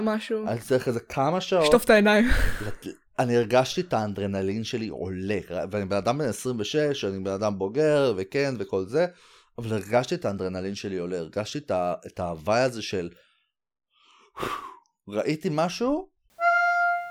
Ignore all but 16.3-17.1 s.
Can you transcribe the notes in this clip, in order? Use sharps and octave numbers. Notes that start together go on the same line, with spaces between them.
F5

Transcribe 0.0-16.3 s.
משהו, הייתי צריך איזה כמה שעות, לשטוף את העיניים. אני הרגשתי את האנדרנלין שלי עולה, ואני בן אדם בן 26, אני בן אדם בוגר, וכן, וכל זה, אבל הרגשתי את האדרנלין שלי עולה, הרגשתי את ה- את ההוואי הזה של, ראיתי משהו,